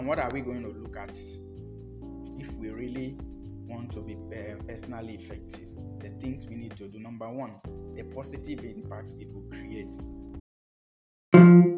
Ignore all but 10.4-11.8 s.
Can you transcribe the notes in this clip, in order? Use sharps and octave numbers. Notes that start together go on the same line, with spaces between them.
F3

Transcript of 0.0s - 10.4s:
what are we going to look at if we really want to be eh, personally effective? The things we need to do. Number one, the positive impact it will create.